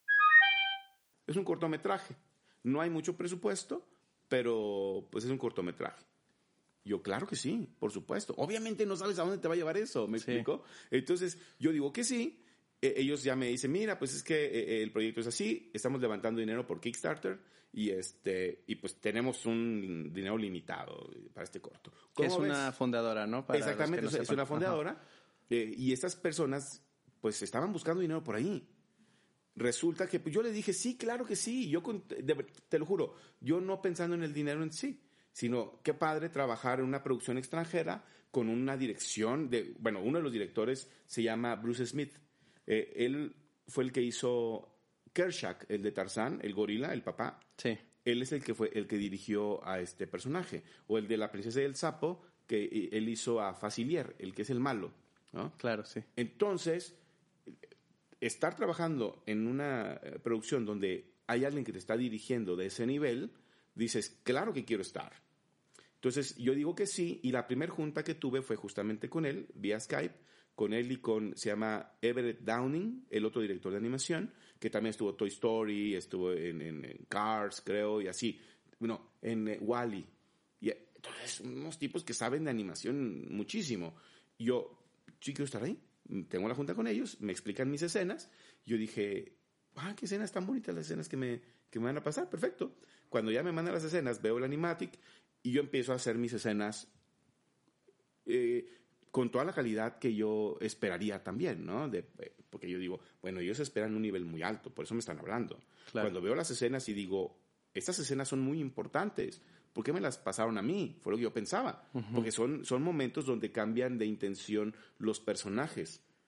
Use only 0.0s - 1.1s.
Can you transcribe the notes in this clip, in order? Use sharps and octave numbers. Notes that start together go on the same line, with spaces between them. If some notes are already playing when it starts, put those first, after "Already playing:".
G#6
D#6
A#6
G5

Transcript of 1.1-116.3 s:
Es un cortometraje. No hay mucho presupuesto, pero pues es un cortometraje. Yo, claro que sí, por supuesto. Obviamente no sabes a dónde te va a llevar eso, ¿me Sí. explico? Entonces, yo digo que sí, e- ellos ya me dicen, mira, pues es que eh, el proyecto es así, estamos levantando dinero por Kickstarter y este y pues tenemos un dinero limitado para este corto. Que es ¿Cómo ves? una fundadora, ¿no? Para Exactamente, no es- sepan. una fondeadora. Eh, y estas personas, pues, estaban buscando dinero por ahí. Resulta que pues, yo le dije, sí, claro que sí. Yo, con- de- te lo juro, yo no pensando en el dinero en sí, sino qué padre trabajar en una producción extranjera con una dirección de, bueno, uno de los directores se llama Bruce Smith. Eh, él fue el que hizo Kershak, el de Tarzán, el gorila, el papá Sí. él es el que fue el que dirigió a este personaje o el de la princesa y el sapo que eh, él hizo a Facilier el que es el malo ¿no? Claro, sí. entonces estar trabajando en una eh, producción donde hay alguien que te está dirigiendo de ese nivel dices claro que quiero estar entonces yo digo que sí y la primera junta que tuve fue justamente con él vía Skype con él y con se llama Everett Downing el otro director de animación que también estuvo Toy Story estuvo en, en- en Cars creo y así bueno en eh, Wally y eh, entonces unos tipos que saben de animación muchísimo y yo sí quiero estar ahí tengo la junta con ellos me explican mis escenas yo dije ah, qué escenas tan bonitas las escenas que me, que me van a pasar, perfecto. Cuando ya me mandan las escenas, veo el animatic y yo empiezo a hacer mis escenas eh, con toda la calidad que yo esperaría también, ¿no? De- eh, porque yo digo, bueno, ellos esperan un nivel muy alto, por eso me están hablando. Claro. Cuando veo las escenas y digo, estas escenas son muy importantes, ¿por qué me las pasaron a mí? Fue lo que yo pensaba. Porque son, son momentos donde cambian de intención los personajes